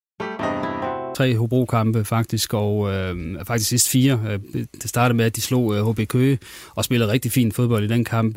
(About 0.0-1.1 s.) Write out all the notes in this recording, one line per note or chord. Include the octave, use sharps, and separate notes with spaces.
G3 A3 G4
E2 G2 C3 A3 D#5
E4
C4 F#4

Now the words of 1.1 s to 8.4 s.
tre Hobro-kampe faktisk, og øh, faktisk sidste fire. Øh, det startede med, at de slog øh, HB Køge og spillede rigtig fint fodbold i den kamp.